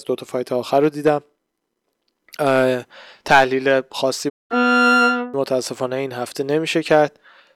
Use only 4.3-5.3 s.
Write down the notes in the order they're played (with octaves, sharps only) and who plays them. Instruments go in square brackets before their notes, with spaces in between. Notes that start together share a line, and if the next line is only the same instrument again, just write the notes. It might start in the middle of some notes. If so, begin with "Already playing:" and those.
[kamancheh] B3 [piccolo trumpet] F6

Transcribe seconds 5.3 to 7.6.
متاسفانه این هفته نمیشه کرد.